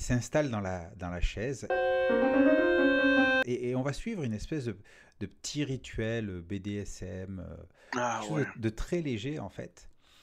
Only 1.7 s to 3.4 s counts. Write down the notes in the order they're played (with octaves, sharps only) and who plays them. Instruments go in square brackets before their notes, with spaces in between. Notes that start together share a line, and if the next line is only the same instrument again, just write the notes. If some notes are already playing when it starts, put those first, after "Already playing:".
Already playing: [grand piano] F#4 [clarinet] C5
[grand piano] A#3
C4
C#4
D#4
F4
C#4
C#4
C4